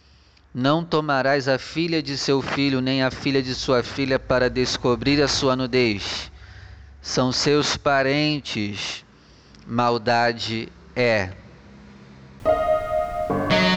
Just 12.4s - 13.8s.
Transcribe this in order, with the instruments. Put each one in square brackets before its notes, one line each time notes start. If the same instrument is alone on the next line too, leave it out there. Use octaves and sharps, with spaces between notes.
[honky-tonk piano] D#5 F5
G1
[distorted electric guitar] F#3 [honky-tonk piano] D#5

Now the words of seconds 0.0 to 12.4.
Não tomarás a filha de seu filho, nem a filha de sua filha, para descobrir a sua nudez. São seus parentes. Maldade é.